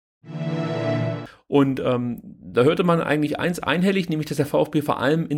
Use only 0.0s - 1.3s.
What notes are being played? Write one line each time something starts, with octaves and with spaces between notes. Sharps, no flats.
A#2 D3 E3 E5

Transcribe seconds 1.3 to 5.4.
Und ähm, da hörte man eigentlich eins einhellig, nämlich dass der VfB vor allem in